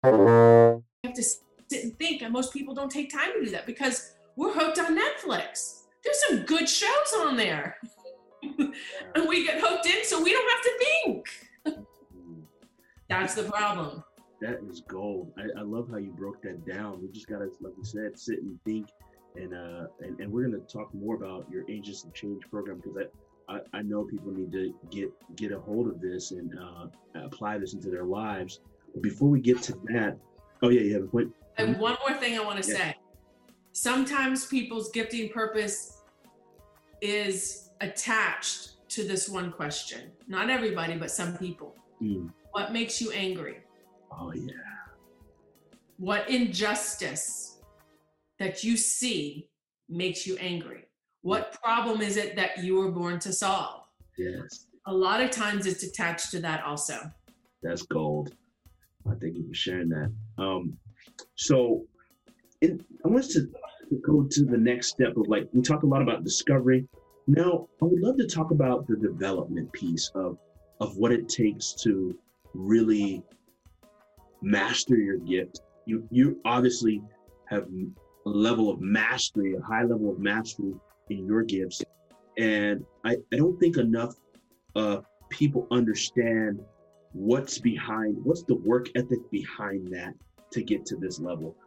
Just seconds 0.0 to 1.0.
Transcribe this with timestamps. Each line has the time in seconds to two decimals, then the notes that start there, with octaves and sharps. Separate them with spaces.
0.04 C3
0.11 A2
0.18 G2
0.25 A#2